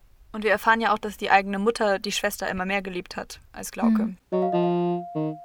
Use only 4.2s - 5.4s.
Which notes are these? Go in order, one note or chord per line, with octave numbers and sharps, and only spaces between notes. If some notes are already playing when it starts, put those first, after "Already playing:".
F#3 D#5
F5
F3 D#5
F5
D#3